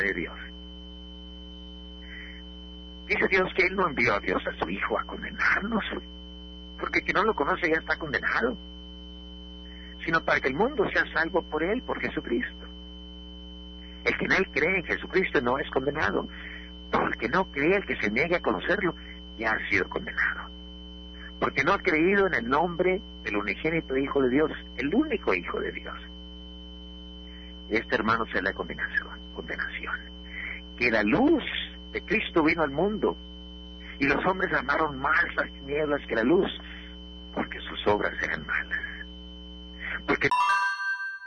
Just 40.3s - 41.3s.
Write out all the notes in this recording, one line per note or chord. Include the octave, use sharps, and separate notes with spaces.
B5
D6
G6